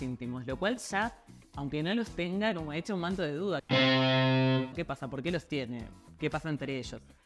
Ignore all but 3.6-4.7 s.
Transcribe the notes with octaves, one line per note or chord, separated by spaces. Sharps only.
C3 C4